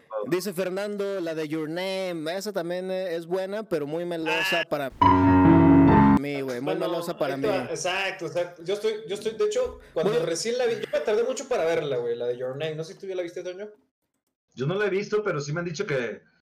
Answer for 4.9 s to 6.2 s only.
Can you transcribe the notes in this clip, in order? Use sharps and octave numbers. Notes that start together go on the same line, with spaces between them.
F#2 B5
F#2
E3
C#3
C#2 A5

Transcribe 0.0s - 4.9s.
dice Fernando, la de Your Name, esa también eh, es buena, pero muy melosa para